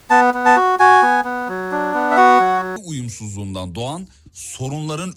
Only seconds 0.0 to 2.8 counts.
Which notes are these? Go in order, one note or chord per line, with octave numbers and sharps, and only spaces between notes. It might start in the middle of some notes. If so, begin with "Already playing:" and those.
B3 A5
B3
A5
F#4
F#4 G#5
B3
B3
F#3
D4
B3
E5
F#4 F#5
F#3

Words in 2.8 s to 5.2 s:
uyumsuzluğundan doğan sorunların